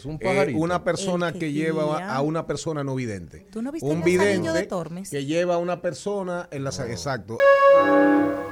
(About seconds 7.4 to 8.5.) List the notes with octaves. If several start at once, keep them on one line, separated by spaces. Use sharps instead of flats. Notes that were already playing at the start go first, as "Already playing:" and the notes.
Already playing: C#5
G2 E3